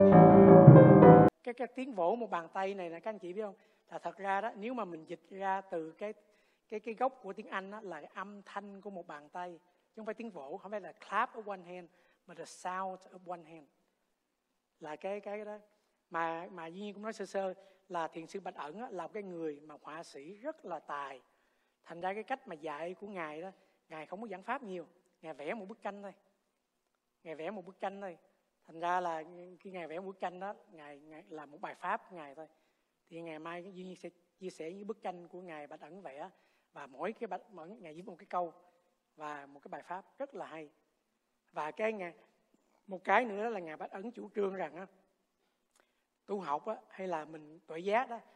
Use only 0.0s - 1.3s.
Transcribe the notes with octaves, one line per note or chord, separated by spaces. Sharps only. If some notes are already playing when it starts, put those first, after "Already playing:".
Already playing: G2 D5
A1
G2
A1 C#5
D#3
C5
G2
A1 B4